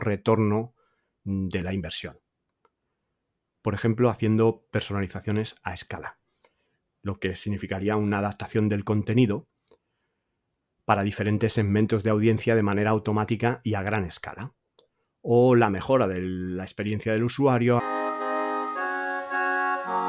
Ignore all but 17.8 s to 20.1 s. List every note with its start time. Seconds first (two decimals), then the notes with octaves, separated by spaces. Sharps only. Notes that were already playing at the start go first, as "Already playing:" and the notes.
Already playing: C4 D#4 G#4 D#5
18.19 C4 D#4 G#4 D#5
18.75 C#4 F#4 C#5
19.30 C#4 F#4 C#5
19.85 F#3 A#3 C#4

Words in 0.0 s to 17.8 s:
retorno de la inversión. Por ejemplo, haciendo personalizaciones a escala. lo que significaría una adaptación del contenido para diferentes segmentos de audiencia de manera automática y a gran escala. O la mejora de la experiencia del usuario